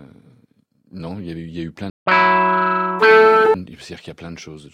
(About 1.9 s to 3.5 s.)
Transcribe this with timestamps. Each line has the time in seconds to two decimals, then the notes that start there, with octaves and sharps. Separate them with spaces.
2.07 F#3 E4
3.02 A3 A4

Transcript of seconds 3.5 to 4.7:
De, c'est-à-dire qu'il y a plein de choses.